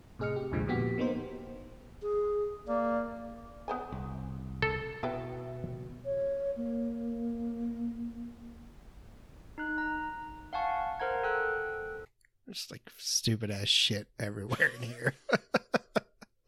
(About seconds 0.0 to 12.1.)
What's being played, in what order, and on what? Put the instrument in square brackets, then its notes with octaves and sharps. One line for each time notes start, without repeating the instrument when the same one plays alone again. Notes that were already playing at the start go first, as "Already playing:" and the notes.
[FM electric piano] A2 C3 G#4 D#5 F6 C#7
G4
C2 F2 A#2 D3 F3 G#3
A#2 F3 B3 F#4 G4 B6
A#3 B3 D#4 C5
[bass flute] G#4
[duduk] A#3 [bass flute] D5
[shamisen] B3 C5 G#5
[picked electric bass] C2
[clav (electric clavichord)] A4
[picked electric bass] B2 [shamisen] E4 B4 G5
[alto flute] C#5
A#3
[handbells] D#4 F#6
A#5
F5 F#5 G#5 A5 C#6
A#4 C5 F#5 A#5 G#6
A4 G5 E6 F#6